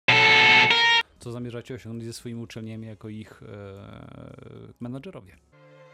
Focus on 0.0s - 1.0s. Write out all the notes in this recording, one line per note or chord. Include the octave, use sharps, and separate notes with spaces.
B2 A4
A#4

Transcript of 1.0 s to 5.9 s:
co zamierzacie osiągnąć ze swoimi uczelniami jako ich e, menadżerowie.